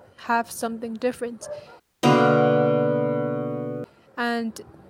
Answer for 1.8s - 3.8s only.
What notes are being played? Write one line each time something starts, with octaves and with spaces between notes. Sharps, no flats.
B2 D3 A#3 B3